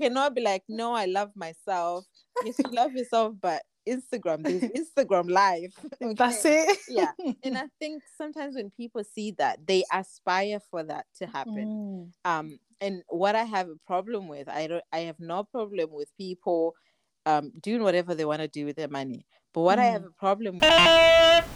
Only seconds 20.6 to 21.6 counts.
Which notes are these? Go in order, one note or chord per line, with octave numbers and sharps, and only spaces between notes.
D#4
E4
F3
E4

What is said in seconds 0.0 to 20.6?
cannot be like no i love myself. Yes you love yourself but instagram there's instagram live that's it. Yeah. And i think sometimes when people see that they aspire for that to happen. Mm, um and what i have a problem with i don't i have no problem with people um doing whatever they want to do with their money but what i have mm. a problem